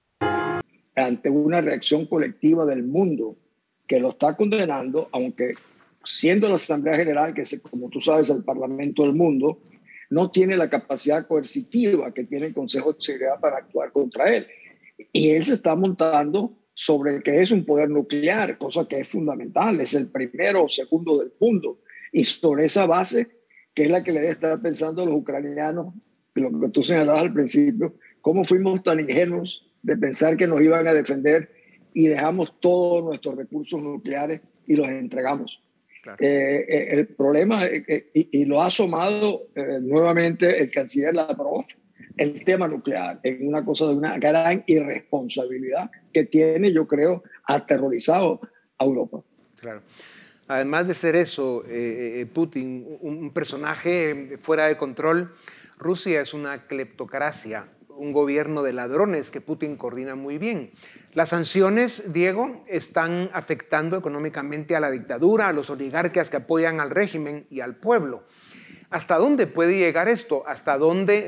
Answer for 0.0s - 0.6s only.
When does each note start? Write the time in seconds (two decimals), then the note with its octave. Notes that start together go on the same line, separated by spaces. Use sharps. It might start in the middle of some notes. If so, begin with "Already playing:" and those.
0.21 G#2 F4 G#4
0.38 D#3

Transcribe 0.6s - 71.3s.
ante una reacción colectiva del mundo que lo está condenando, aunque siendo la Asamblea General, que es, como tú sabes, el Parlamento del mundo, no tiene la capacidad coercitiva que tiene el Consejo de Seguridad para actuar contra él. Y él se está montando sobre que es un poder nuclear, cosa que es fundamental, es el primero o segundo del mundo. Y sobre esa base, que es la que le debe estar pensando a los ucranianos, lo que tú señalabas al principio, cómo fuimos tan ingenuos de pensar que nos iban a defender y dejamos todos nuestros recursos nucleares y los entregamos. Eh, eh, el problema, eh, y, lo ha asomado nuevamente el canciller Lavrov, el tema nuclear en una cosa de una gran irresponsabilidad que tiene, yo creo, aterrorizado a Europa. Claro. Además de ser eso, eh, eh, Putin, un personaje fuera de control, Rusia es una cleptocracia, un gobierno de ladrones que Putin coordina muy bien. Las sanciones, Diego, están afectando económicamente a la dictadura, a los oligarcas que apoyan al régimen y al pueblo. ¿Hasta dónde puede llegar esto? ¿Hasta dónde